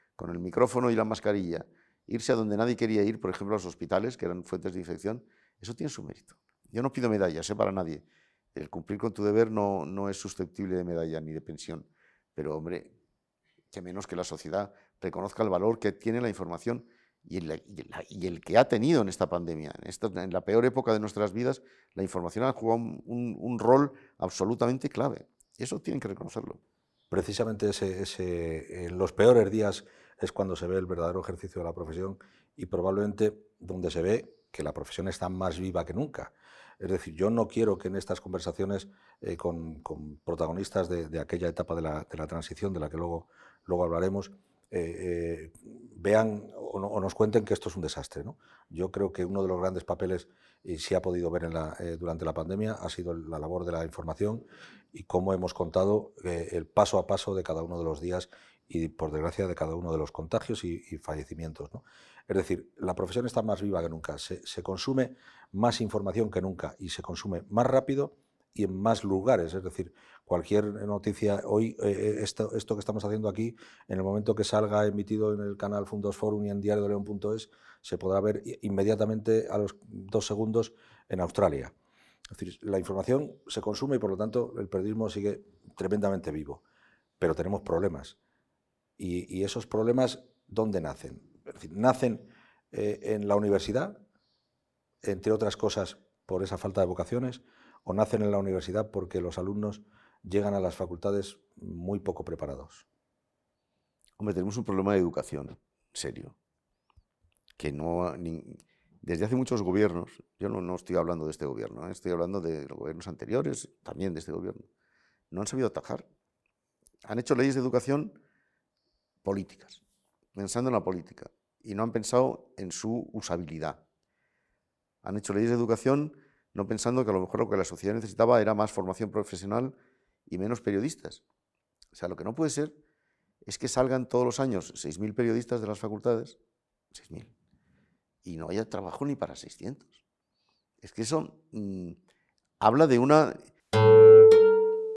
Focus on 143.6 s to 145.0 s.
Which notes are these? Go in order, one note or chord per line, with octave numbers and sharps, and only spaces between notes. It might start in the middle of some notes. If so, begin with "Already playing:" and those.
A2
A#4